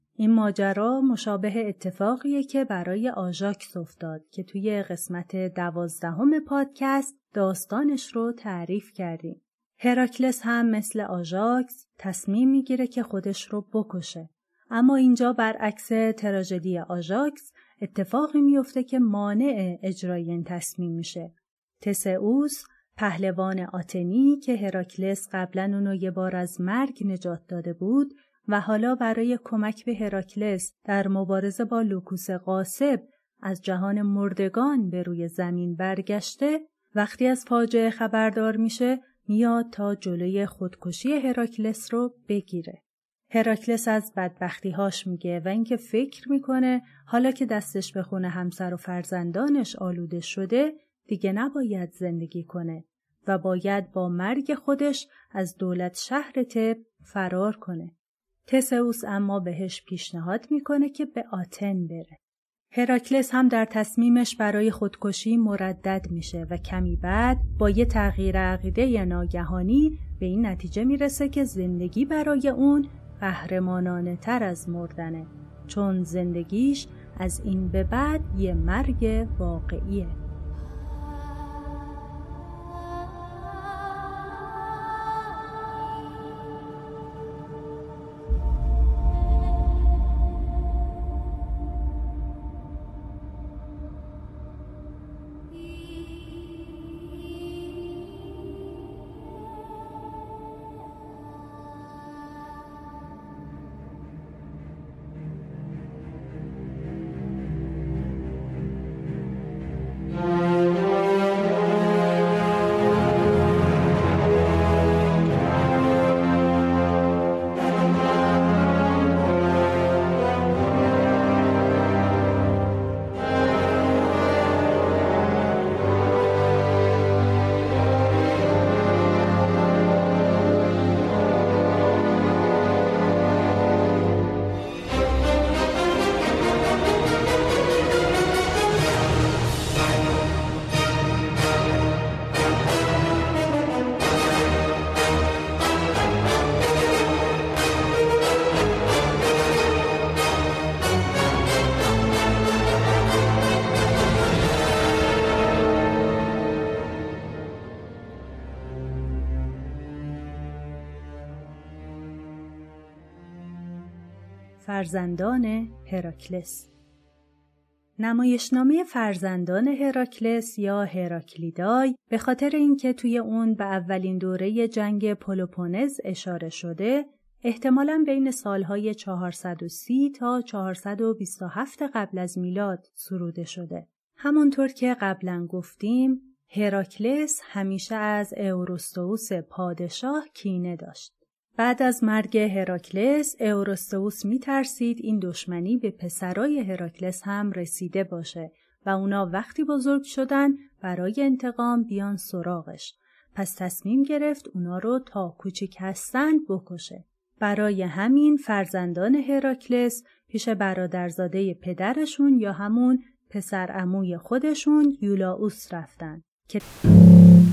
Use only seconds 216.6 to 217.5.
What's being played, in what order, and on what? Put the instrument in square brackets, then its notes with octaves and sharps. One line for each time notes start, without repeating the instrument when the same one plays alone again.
[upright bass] G#2 F3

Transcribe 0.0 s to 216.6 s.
این ماجرا مشابه اتفاقیه که برای آژاکس افتاد که توی قسمت دوازدهم پادکست داستانش رو تعریف کردیم. هراکلس هم مثل آژاکس تصمیم می‌گیره که خودش رو بکشه. اما اینجا برعکس تراژدی آژاکس اتفاقی میفته که مانع اجرای این تصمیم میشه. تسئوس پهلوان آتنی که هراکلس قبلا اونو یه بار از مرگ نجات داده بود و حالا برای کمک به هراکلس در مبارزه با لوکوس غاصب از جهان مردگان به روی زمین برگشته وقتی از فاجعه خبردار میشه میاد تا جلوی خودکشی هراکلس رو بگیره. هراکلس از بدبختیهاش میگه و اینکه فکر می‌کنه حالا که دستش به خونه همسر و فرزندانش آلوده شده دیگه نباید زندگی کنه و باید با مرگ خودش از دولت شهر تب فرار کنه. تسئوس اما بهش پیشنهاد می‌کنه که به آتن بره. هراکلس هم در تصمیمش برای خودکشی مردد میشه و کمی بعد با یه تغییر عقیده ناگهانی به این نتیجه می‌رسه که زندگی برای اون قهرمانانه تر از مردنه چون زندگیش از این به بعد یه مرگ واقعیه. فرزندان هراکلس نمایشنامه فرزندان هراکلس یا هراکلیدای به خاطر اینکه توی اون به اولین دوره جنگ پلوپونز اشاره شده احتمالا بین سالهای 430 تا 427 قبل از میلاد سروده شده. همونطور که قبلا گفتیم هراکلس همیشه از اوروستوس پادشاه کینه داشت. بعد از مرگ هراکلس اوروستوس می ترسید این دشمنی به پسرای هراکلس هم رسیده باشه و اونا وقتی بزرگ شدن برای انتقام بیان سراغش. پس تصمیم گرفت اونا رو تا کوچیک هستن بکشه. برای همین فرزندان هراکلس پیش برادرزاده پدرشون یا همون پسر اموی خودشون یولاوس رفتن که